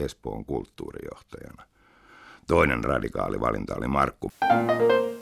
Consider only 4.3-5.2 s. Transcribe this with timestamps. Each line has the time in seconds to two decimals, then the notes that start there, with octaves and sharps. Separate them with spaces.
4.42 G5
4.50 A#2 F5
4.69 D#5
4.80 A#3
4.89 C5